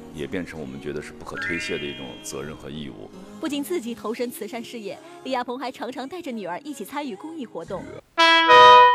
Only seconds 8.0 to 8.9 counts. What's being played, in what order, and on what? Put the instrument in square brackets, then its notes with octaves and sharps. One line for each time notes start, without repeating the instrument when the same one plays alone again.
[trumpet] E4
[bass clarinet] B4 [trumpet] D#5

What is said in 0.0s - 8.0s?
也变成我们觉得是不可推卸的一种责任和义务。不仅自己投身慈善事业，李亚鹏还常常带着女儿一起参与公益活动。